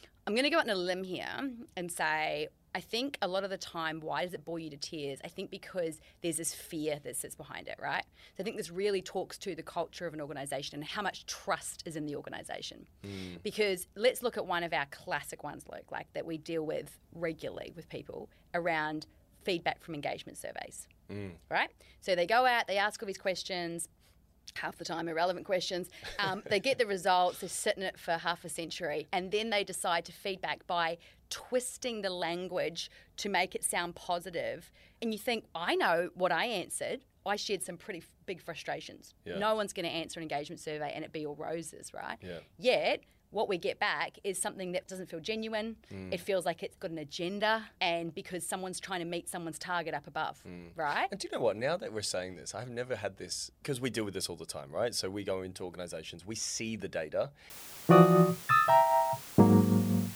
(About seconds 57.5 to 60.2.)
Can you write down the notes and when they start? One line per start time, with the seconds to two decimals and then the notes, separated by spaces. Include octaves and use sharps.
57.89 E3 F3 F#4 D5 D#6
58.49 D#6 E6 A6
58.68 E5 G5 A#5
59.38 G#2 F#3 A#3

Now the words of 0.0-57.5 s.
I'm going to go out on a limb here and say, I think a lot of the time, why does it bore you to tears? I think because there's this fear that sits behind it, right? So I think this really talks to the culture of an organization and how much trust is in the organization. Mm. Because let's look at one of our classic ones, Luke, like that we deal with regularly with people around feedback from engagement surveys, mm. right? So they go out, they ask all these questions, half the time irrelevant questions. Um, they get the results, they sit in it for half a century, and then they decide to feedback by twisting the language to make it sound positive. And you think, I know what I answered. I shared some pretty f- big frustrations. Yeah. No one's going to answer an engagement survey and it be all roses, right? Yeah. Yet, what we get back is something that doesn't feel genuine. Mm. It feels like it's got an agenda, and because someone's trying to meet someone's target up above, Mm. right? And do you know what? Now that we're saying this, I've never had this because we deal with this all the time, right? So we go into organizations, we see the data,